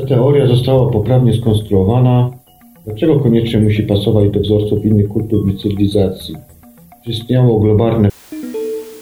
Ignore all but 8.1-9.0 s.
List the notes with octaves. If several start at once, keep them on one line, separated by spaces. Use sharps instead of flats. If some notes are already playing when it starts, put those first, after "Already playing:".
D#4
B3
A4